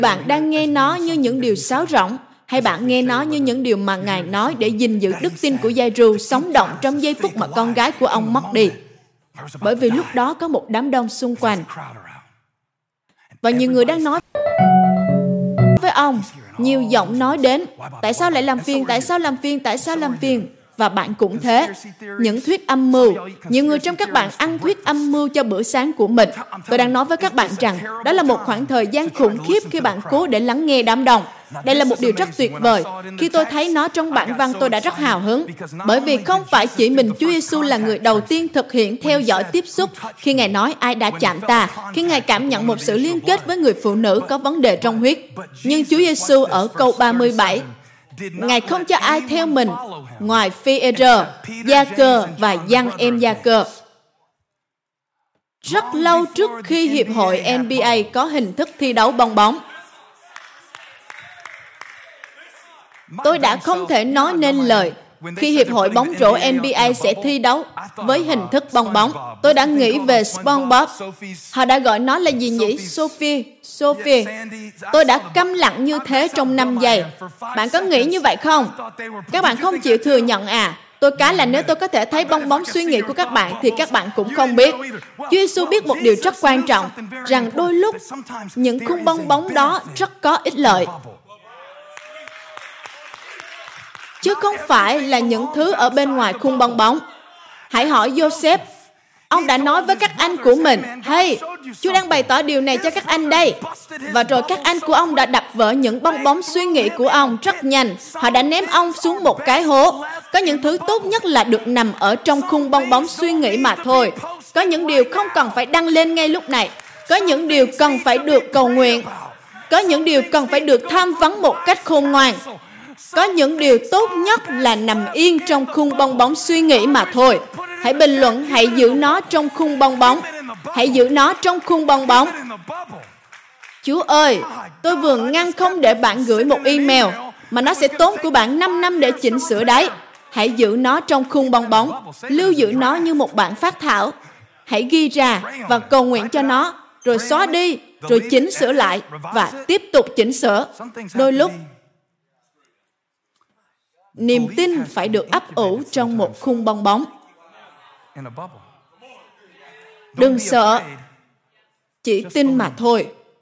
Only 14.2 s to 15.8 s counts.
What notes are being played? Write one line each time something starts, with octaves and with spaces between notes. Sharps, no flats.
D5
E5
C#3 F#3 F#5
E5
E5
C#3 F#3 D5
B2 F#3 E5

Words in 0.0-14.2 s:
bạn đang nghe nó như những điều sáo rỗng hay bạn nghe nó như những điều mà Ngài nói để gìn giữ đức tin của Giai-ru sống động trong giây phút mà con gái của ông mất đi? Bởi vì lúc đó có một đám đông xung quanh và nhiều người đang nói